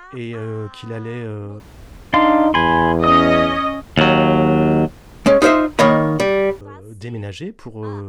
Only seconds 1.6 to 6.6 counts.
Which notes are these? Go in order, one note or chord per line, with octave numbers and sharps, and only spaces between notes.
D4 D#4 F5 C6
E2 G#5 B5 C6
C#4 D#5 D#6
D#2 F#3
G#3 C#4
D#4 F4 C5 D#5 E5
D#3 A#3 C#5 D#5 B5
G3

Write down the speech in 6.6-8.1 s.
déménager pour